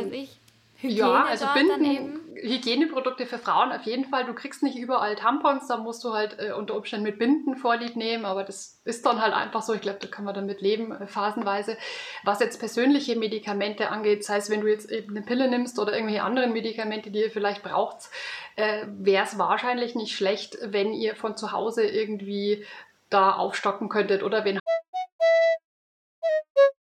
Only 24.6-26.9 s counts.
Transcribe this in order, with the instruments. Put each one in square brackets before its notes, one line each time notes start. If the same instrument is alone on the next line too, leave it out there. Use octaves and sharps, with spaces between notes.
[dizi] E5
F#5
E5
E5
D#5
C#5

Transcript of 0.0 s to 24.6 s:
weiß ich? Ja, also Binden, Hygieneprodukte für Frauen auf jeden Fall. Du kriegst nicht überall Tampons, da musst du halt äh, unter Umständen mit Binden Vorlieb nehmen, aber das ist dann halt einfach so. Ich glaube, da kann man damit leben, äh, phasenweise. Was jetzt persönliche Medikamente angeht, sei es, wenn du jetzt eben eine Pille nimmst oder irgendwelche anderen Medikamente, die ihr vielleicht braucht, äh, wäre es wahrscheinlich nicht schlecht, wenn ihr von zu Hause irgendwie da aufstocken könntet oder wen